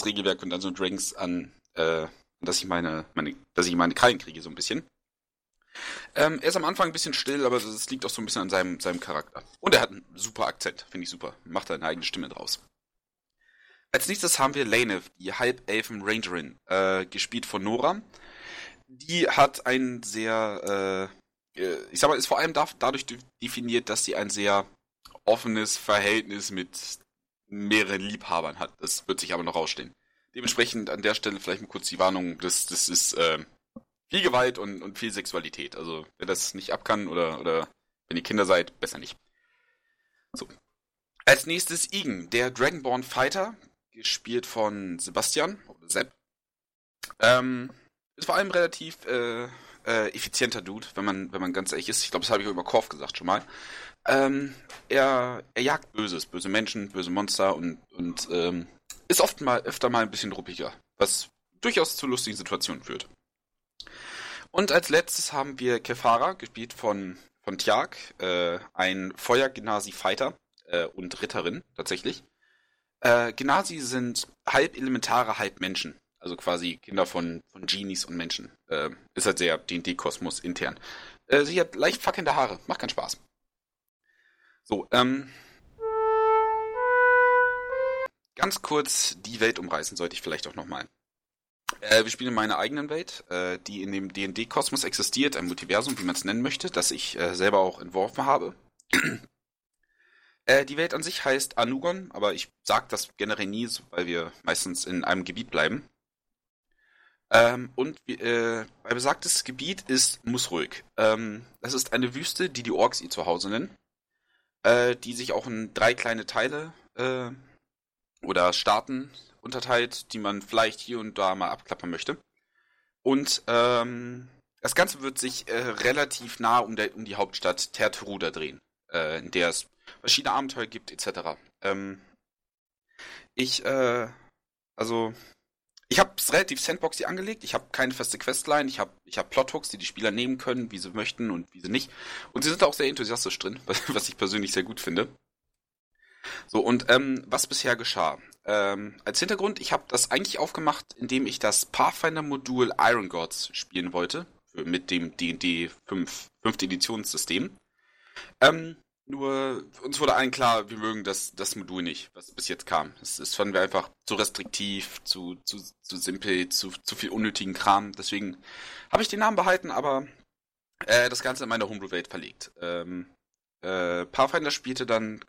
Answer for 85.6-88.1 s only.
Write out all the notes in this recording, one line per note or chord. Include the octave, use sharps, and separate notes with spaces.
A4
B4
C5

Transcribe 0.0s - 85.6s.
Regelwerk von Dungeons Dragons an, äh, dass ich meine, meine, dass ich meine Krallen kriege, so ein bisschen. Ähm, er ist am Anfang ein bisschen still, aber das liegt auch so ein bisschen an seinem, seinem Charakter. Und er hat einen super Akzent, finde ich super. Macht eine eigene Stimme draus. Als nächstes haben wir Lanev, die Halbelfen Rangerin, äh, gespielt von Nora. Die hat ein sehr, äh, äh ich sag mal, ist vor allem da, dadurch definiert, dass sie ein sehr offenes Verhältnis mit mehreren Liebhabern hat. Das wird sich aber noch rausstehen. Dementsprechend an der Stelle vielleicht mal kurz die Warnung, das, das ist äh, viel Gewalt und, und viel Sexualität. Also wer das nicht ab kann oder, oder wenn ihr Kinder seid, besser nicht. So. Als nächstes Igen, der Dragonborn Fighter, gespielt von Sebastian oder Sepp. Ähm, ist vor allem relativ äh, äh, effizienter Dude, wenn man, wenn man ganz ehrlich ist. Ich glaube, das habe ich auch über Korf gesagt schon mal. Ähm, er, er jagt Böses, böse Menschen, böse Monster und, und ähm, ist oft mal, öfter mal ein bisschen ruppiger, was durchaus zu lustigen Situationen führt. Und als letztes haben wir Kefara, gespielt von, von Tjag, äh, ein Feuer-Genasi-Fighter äh, und Ritterin tatsächlich. Äh, Genasi sind halb Elementare, halb Menschen. Also quasi Kinder von, von Genies und Menschen. Äh, ist halt sehr D&D-Kosmos intern. Äh, sie hat leicht fackelnde Haare. Macht keinen Spaß. So, ähm,